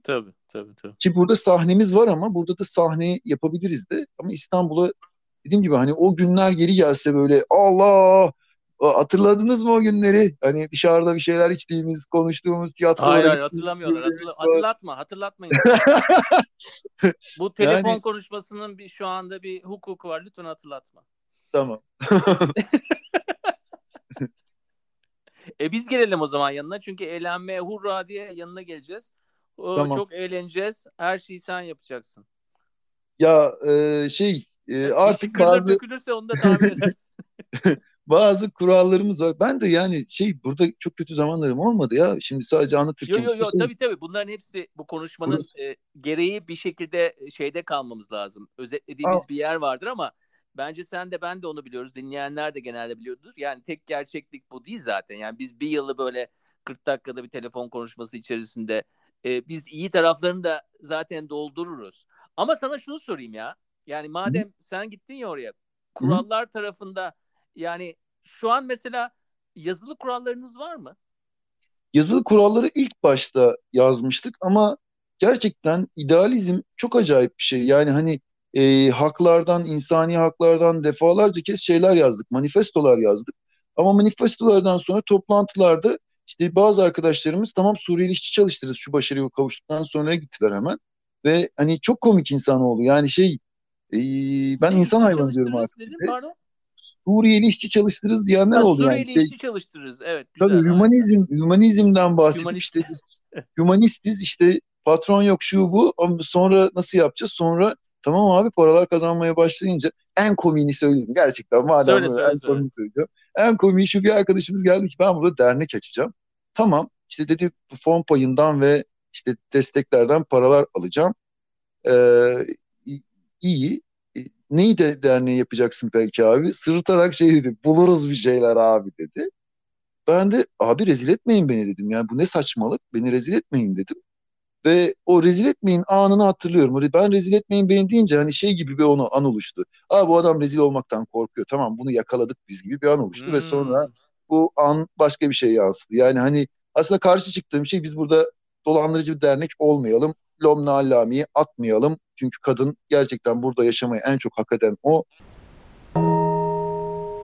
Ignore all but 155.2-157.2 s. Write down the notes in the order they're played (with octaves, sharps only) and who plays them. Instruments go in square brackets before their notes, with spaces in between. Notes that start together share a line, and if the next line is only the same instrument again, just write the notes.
[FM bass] E3 [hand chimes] G#4 D#5 A#5